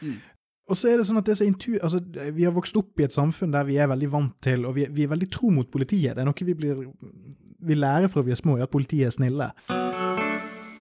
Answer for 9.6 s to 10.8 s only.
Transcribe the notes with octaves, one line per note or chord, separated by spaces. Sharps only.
F#3 B3
F#3 A4
A3 D4 A4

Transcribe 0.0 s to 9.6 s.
Mm. Og så er det sånn at det er så intu altså, Vi har vokst opp i et samfunn der vi er veldig vant til, og vi, vi er veldig tro mot politiet. Det er noe vi blir vi lærer fra vi er små, at politiet er snille.